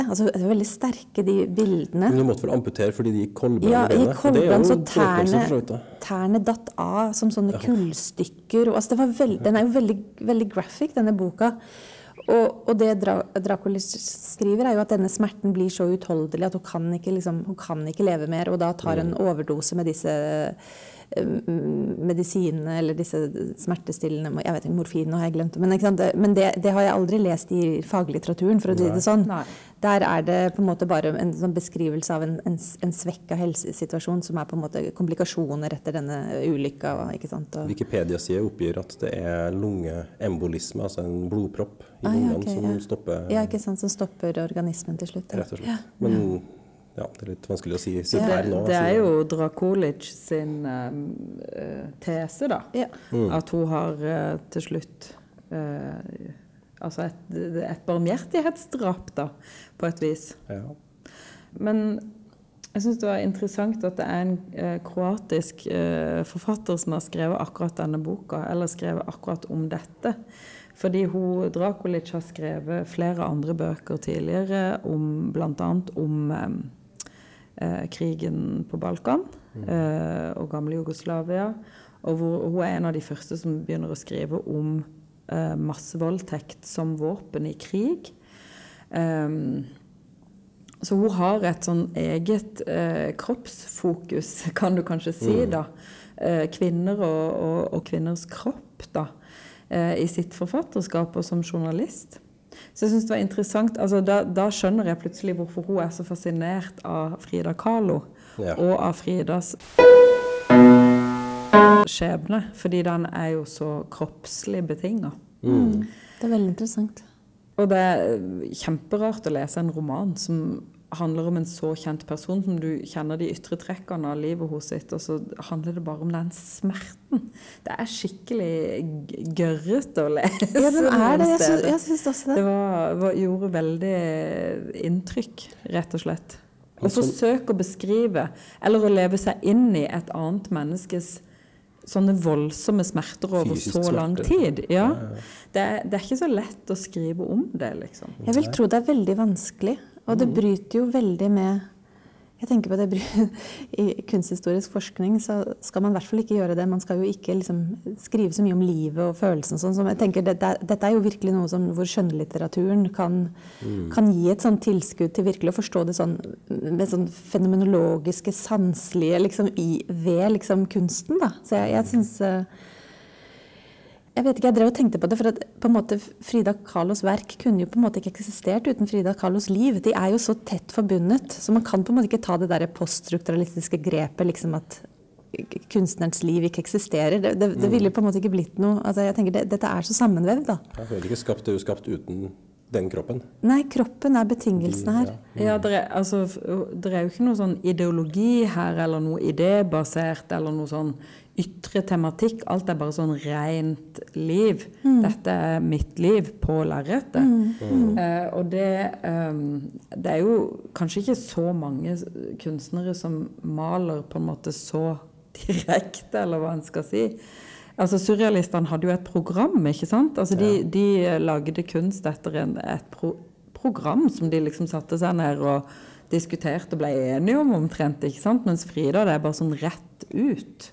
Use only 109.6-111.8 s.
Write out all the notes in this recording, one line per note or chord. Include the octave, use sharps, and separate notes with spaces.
B4
B2
G#3